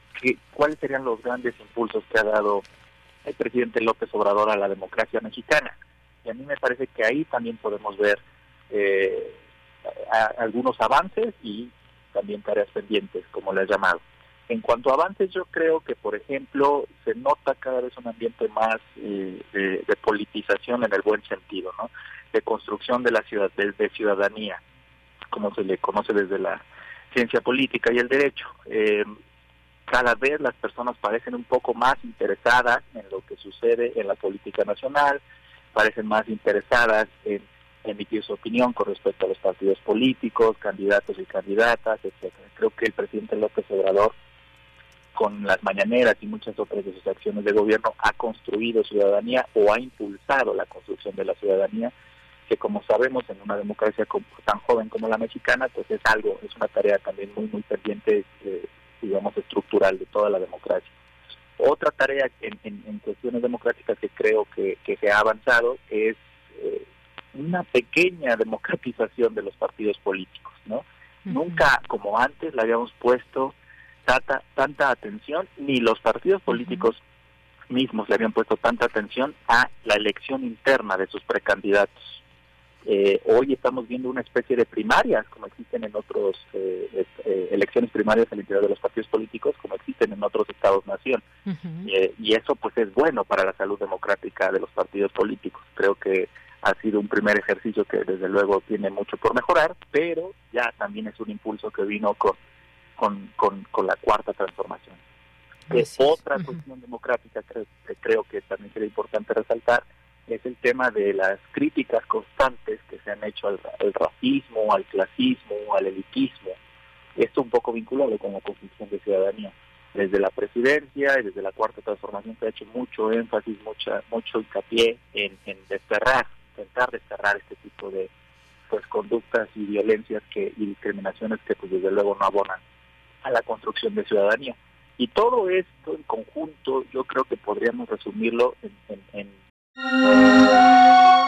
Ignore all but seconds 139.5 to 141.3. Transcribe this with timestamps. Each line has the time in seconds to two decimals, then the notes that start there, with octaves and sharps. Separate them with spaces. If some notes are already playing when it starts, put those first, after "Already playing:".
139.73 C4 F6 A#6
140.03 G#3
140.51 F#5 C#6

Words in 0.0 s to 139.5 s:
cuáles serían los grandes impulsos que ha dado el presidente López Obrador a la democracia mexicana. Y a mí me parece que ahí también podemos ver algunos avances y también tareas pendientes, como le ha llamado. En cuanto a avances, yo creo que, por ejemplo, se nota cada vez un ambiente más eh, de, politización en el buen sentido, ¿no? De construcción de la ciudad, de, ciudadanía, como se le conoce desde la ciencia política y el derecho. Eh, cada vez las personas parecen un poco más interesadas en lo que sucede en la política nacional, parecen más interesadas en emitir su opinión con respecto a los partidos políticos, candidatos y candidatas, etcétera. Creo que el presidente López Obrador con las mañaneras y muchas otras de sus acciones de gobierno ha construido ciudadanía o ha impulsado la construcción de la ciudadanía que como sabemos en una democracia tan joven como la mexicana, pues es algo, es una tarea también muy, muy pendiente, eh, digamos, estructural de toda la democracia. Otra tarea en, en, cuestiones democráticas que creo que, que se ha avanzado es eh, una pequeña democratización de los partidos políticos, ¿no? Nunca como antes le habíamos puesto tanta, tanta atención, ni los partidos políticos mismos le habían puesto tanta atención a la elección interna de sus precandidatos. Eh, hoy estamos viendo una especie de primarias, como existen en otros eh, eh, elecciones primarias al interior de los partidos políticos, como existen en otros estados-nación. y eso pues es bueno para la salud democrática de los partidos políticos. Creo que ha sido un primer ejercicio que desde luego tiene mucho por mejorar, pero ya también es un impulso que vino con, con, con, la cuarta transformación. otra cuestión democrática que creo que también sería importante resaltar es el tema de las críticas constantes que se han hecho al, racismo, al clasismo, al elitismo. Esto un poco vinculado con la construcción de ciudadanía. Desde la presidencia y desde la cuarta transformación se ha hecho mucho énfasis, mucha, mucho hincapié en, en desterrar, intentar desterrar este tipo de pues conductas y violencias que y discriminaciones que pues desde luego no abonan a la construcción de ciudadanía. Y todo esto en conjunto yo creo que podríamos resumirlo en, en,